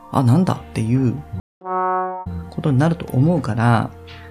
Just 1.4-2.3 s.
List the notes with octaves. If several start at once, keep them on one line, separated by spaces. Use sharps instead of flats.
F#3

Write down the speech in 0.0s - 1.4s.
あ、なんだっていううん